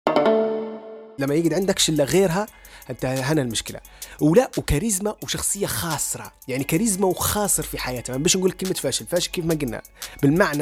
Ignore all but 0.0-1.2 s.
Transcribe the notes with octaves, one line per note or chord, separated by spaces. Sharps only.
D#3
D3
A3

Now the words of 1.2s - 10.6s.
لما يقعد عندك شلة غيرها أنت هنا المشكلة. ولا وكاريزما وشخصية خاسرة. يعني كاريزما وخاسر في حياته ما باش نقول كلمة فاشل فاشل كيف ما قلنا. بالمعنى